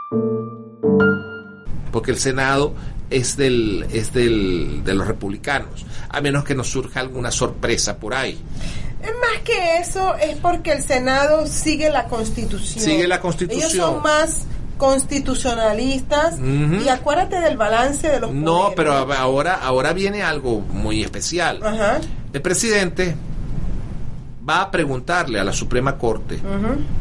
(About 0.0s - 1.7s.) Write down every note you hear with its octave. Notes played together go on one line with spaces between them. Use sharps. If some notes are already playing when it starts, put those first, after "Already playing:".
Already playing: D6
A#2 A3
G2 D3 A3
F6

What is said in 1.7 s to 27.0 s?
porque el Senado es del, es del, de los republicanos, a menos que nos surja alguna sorpresa por ahí. Más que eso, es porque el Senado sigue la Constitución. Sigue la Constitución. Ellos son más constitucionalistas y acuérdate del balance de los No, poderes. pero ahora, ahora viene algo muy especial. El presidente va a preguntarle a la Suprema Corte